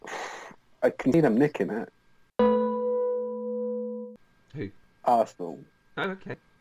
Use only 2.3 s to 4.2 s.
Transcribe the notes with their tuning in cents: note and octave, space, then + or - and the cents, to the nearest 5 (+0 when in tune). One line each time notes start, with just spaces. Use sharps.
A3 +0 B4 +0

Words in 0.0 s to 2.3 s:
I can see them nicking it.